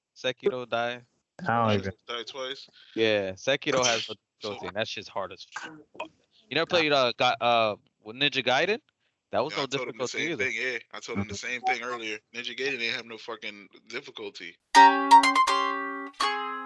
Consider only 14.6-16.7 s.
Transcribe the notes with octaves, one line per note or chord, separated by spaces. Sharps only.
C#4 G4 A#5
A#5
C6
C6
C#4 G4 C6
C4 F4 G#4 C#6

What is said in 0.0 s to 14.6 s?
Sekiro die? I don't even. Died twice. Yeah, Sekiro has a difficulty, and that shit's hard as fuck. You never played uh got uh with Ninja Gaiden? That was Yeah, no I told him the difficulty same either. thing. Yeah, I told him the same thing earlier. Ninja Gaiden didn't have no fucking difficulty.